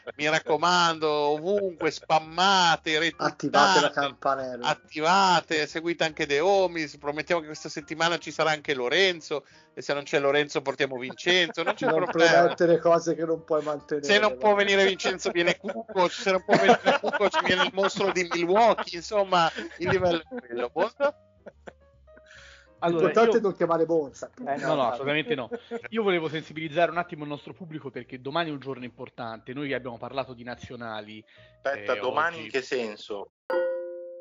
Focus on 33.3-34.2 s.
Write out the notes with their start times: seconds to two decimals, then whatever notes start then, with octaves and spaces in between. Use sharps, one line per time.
33.50 F4 C5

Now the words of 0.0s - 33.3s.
mi raccomando, ovunque, spammate, retweetate, Attivate la campanella. attivate, seguite anche The Homies, promettiamo che questa settimana ci sarà anche Lorenzo e se non c'è Lorenzo portiamo Vincenzo, non c'è non problema. promettere cose che non puoi mantenere. Se non può venire Vincenzo viene Cucco, se non può venire Cucco ci viene il mostro di Milwaukee, insomma il livello è quello. Bonsa? Allora, L'importante io- è non chiamare Bonza. Eh, No, no, dai. assolutamente no. Io volevo sensibilizzare un attimo il nostro pubblico perché domani è un giorno importante. Noi abbiamo parlato di nazionali. Aspetta, eh, domani oggi. in che senso?